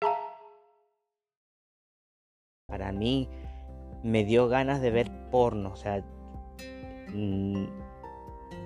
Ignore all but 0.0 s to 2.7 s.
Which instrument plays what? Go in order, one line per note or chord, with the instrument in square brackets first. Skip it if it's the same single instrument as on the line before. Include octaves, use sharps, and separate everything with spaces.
[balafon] G#4 F5 [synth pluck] E5 A5 A#5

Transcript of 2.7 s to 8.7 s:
Para mí me dio ganas de ver porno, o sea, mm,